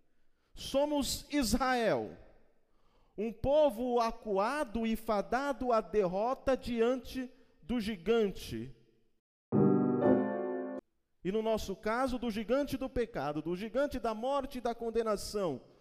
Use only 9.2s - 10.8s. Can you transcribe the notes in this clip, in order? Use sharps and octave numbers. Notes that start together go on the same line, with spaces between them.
B2 D3 D#3 G3
G#3 C4 F4 F#4 A4 D5